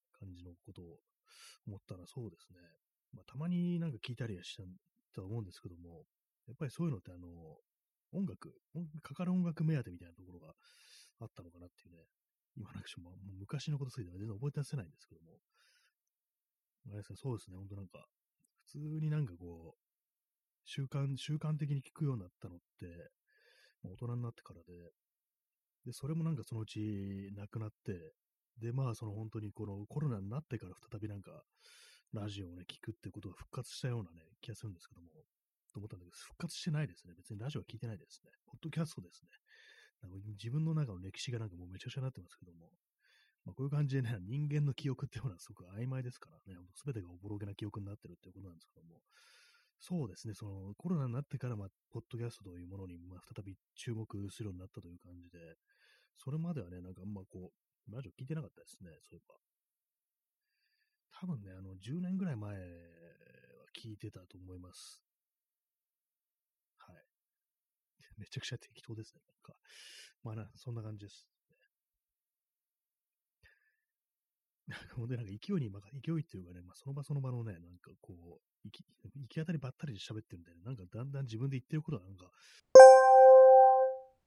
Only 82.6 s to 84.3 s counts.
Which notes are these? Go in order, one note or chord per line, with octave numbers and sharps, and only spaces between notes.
C5 G5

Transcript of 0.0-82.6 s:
感じのことを思ったらそうですね。まあ、たまになんか聞いたりはしたとは思うんですけども、やっぱりそういうのってあの、音楽、かかる音楽目当てみたいなところがあったのかなっていうね、今なんかもう昔のことすぎて全然覚えてせないんですけども、あれですね、そうですね、ほんとなんか、普通になんかこう、習慣、習慣的に聞くようになったのって、大人になってからで、で、それもなんかそのうちなくなって、で、まあ、その本当にこのコロナになってから再びなんか、ラジオをね、聞くってことが復活したようなね、気がするんですけども、と思ったんだけど、復活してないですね。別にラジオは聞いてないですね。ポッドキャストですね。なんか自分の中の歴史がなんかもうめちゃくちゃになってますけども、まあ、こういう感じでね、 人間の記憶っていうのはすごく曖昧ですからね、すべてがおぼろげな記憶になってるっていうことなんですけども、そうですね、そのコロナになってから、まあ、ポッドキャストというものに、まあ、再び注目するようになったという感じで、それまではね、なんかあんまこう、ラジオ聞いてなかったですね、そういえば。多分ね、あの、10年ぐらい前は 聞いてたと思います。はい。めちゃくちゃ適当ですね、なんか。まあな、そんな感じです。なんかほんとなんか勢いに、勢いっていうかね、まあ、その場その場のね、なんかこう、行き行き当たりばったりで喋ってるみたいな、んかだんだん自分で言ってることはなんか、